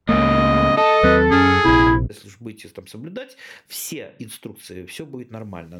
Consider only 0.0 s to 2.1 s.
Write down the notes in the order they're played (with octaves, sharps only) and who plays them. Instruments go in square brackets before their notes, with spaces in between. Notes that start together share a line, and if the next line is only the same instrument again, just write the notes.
[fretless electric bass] C#2 G#3 A#3 [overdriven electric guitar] A2 C#3 [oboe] D#5
[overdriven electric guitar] A4 [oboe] D#5
[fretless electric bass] D#2 F#3 C4 [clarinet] B4
[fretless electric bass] F#2 [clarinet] C#4 [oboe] G#4
[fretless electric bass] A#1 C3 [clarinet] E4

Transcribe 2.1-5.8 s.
Если уж будете там соблюдать все инструкции, все будет нормально.